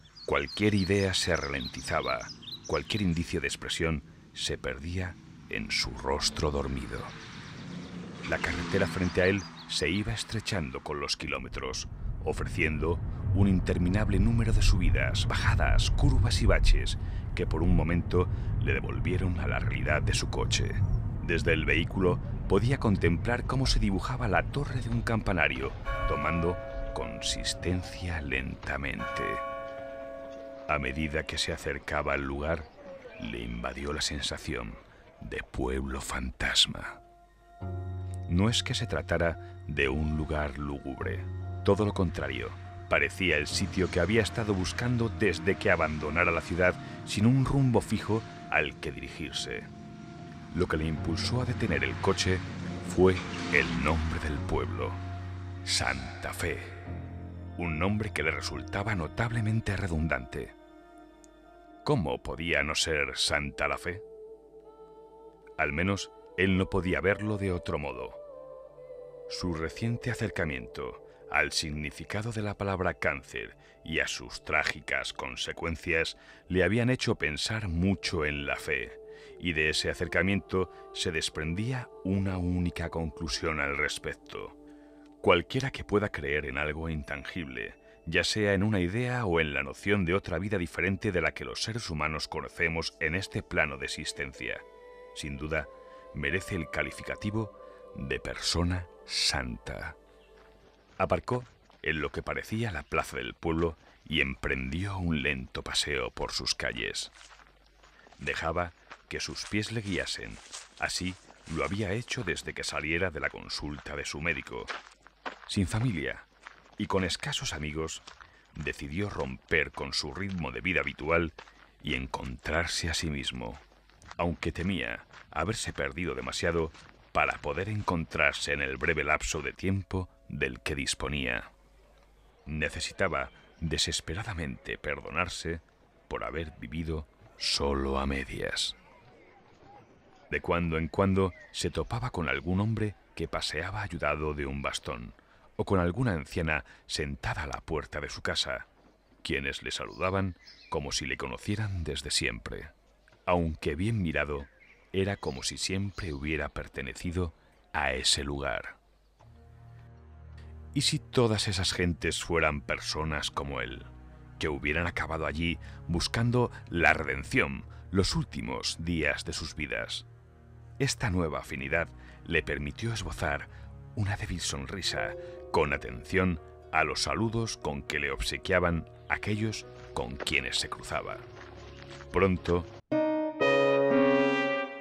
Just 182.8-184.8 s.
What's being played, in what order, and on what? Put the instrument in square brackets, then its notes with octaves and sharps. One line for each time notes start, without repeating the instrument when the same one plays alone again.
[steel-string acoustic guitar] D4 D#4
[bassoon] C#3 [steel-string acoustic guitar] B4 [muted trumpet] D#5
[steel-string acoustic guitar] C4 C#4 C#5 [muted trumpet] G4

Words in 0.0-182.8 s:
cualquier idea se ralentizaba, cualquier indicio de expresión se perdía en su rostro dormido. La carretera frente a él se iba estrechando con los kilómetros, ofreciendo un interminable número de subidas, bajadas, curvas y baches que por un momento le devolvieron a la realidad de su coche. Desde el vehículo podía contemplar cómo se dibujaba la torre de un campanario, tomando consistencia lentamente. A medida que se acercaba al lugar, le invadió la sensación de pueblo fantasma. No es que se tratara de un lugar lúgubre, todo lo contrario, parecía el sitio que había estado buscando desde que abandonara la ciudad sin un rumbo fijo al que dirigirse. Lo que le impulsó a detener el coche fue el nombre del pueblo, Santa Fe, un nombre que le resultaba notablemente redundante. ¿Cómo podía no ser Santa la Fe? Al menos él no podía verlo de otro modo. Su reciente acercamiento al significado de la palabra cáncer y a sus trágicas consecuencias le habían hecho pensar mucho en la fe, y de ese acercamiento se desprendía una única conclusión al respecto. Cualquiera que pueda creer en algo intangible, ya sea en una idea o en la noción de otra vida diferente de la que los seres humanos conocemos en este plano de existencia, sin duda merece el calificativo de persona santa. Aparcó en lo que parecía la plaza del pueblo y emprendió un lento paseo por sus calles. Dejaba que sus pies le guiasen, así lo había hecho desde que saliera de la consulta de su médico. Sin familia y con escasos amigos, decidió romper con su ritmo de vida habitual y encontrarse a sí mismo, aunque temía haberse perdido demasiado para poder encontrarse en el breve lapso de tiempo del que disponía. Necesitaba desesperadamente perdonarse por haber vivido solo a medias. De cuando en cuando se topaba con algún hombre que paseaba ayudado de un bastón, o con alguna anciana sentada a la puerta de su casa, quienes le saludaban como si le conocieran desde siempre. Aunque bien mirado, era como si siempre hubiera pertenecido a ese lugar. ¿Y si todas esas gentes fueran personas como él, que hubieran acabado allí buscando la redención los últimos días de sus vidas? Esta nueva afinidad le permitió esbozar una débil sonrisa con atención a los saludos con que le obsequiaban aquellos con quienes se cruzaba. Pronto